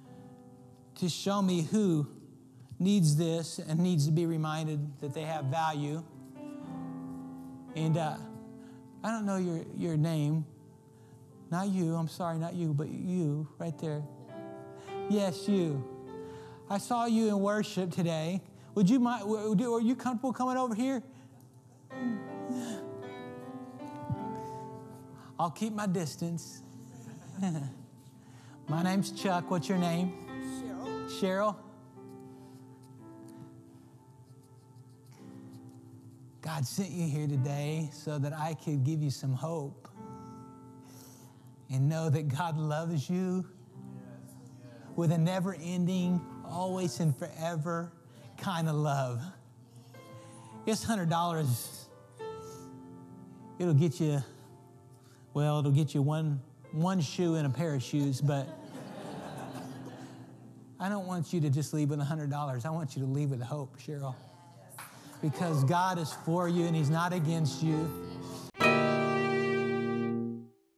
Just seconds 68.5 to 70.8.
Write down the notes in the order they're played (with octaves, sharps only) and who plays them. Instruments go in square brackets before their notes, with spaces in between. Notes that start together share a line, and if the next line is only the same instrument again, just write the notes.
[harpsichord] D2 A#3 D#6 [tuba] A#2 [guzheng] E4 D#5 [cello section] G4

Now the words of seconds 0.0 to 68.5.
to show me who needs this and needs to be reminded that they have value. And uh, I don't know your, your name. Not you, I'm sorry, not you, but you right there. Yes, you. I saw you in worship today. Would you mind, are you comfortable coming over here? I'll keep my distance. my name's Chuck. What's your name? Cheryl. Cheryl? God sent you here today so that I could give you some hope and know that God loves you with a never ending, always and forever kind of love. It's $100. It'll get you, well, it'll get you one, one shoe and a pair of shoes, but I don't want you to just leave with $100. I want you to leave with hope, Cheryl. Because God is for you and He's not against you.